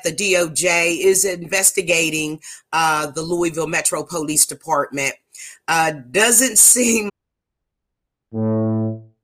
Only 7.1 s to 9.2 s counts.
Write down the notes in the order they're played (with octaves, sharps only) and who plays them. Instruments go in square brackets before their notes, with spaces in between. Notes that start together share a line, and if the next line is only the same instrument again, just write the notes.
[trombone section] A2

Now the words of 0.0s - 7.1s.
the DOJ is investigating uh, the Louisville Metro Police Department uh, doesn't seem